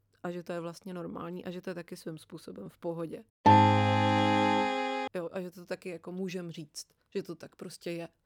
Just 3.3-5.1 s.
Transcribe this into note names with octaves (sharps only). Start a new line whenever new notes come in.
G#2 C4 G#4 A5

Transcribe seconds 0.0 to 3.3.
a že to je vlastně normální a že to je taky svým způsobem v pohodě.